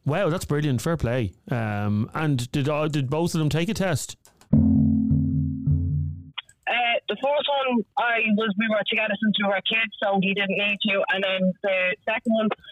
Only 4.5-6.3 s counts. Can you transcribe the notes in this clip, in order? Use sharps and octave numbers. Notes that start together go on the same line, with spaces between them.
F2 D3 A3 C4
F2 D3
F2 D3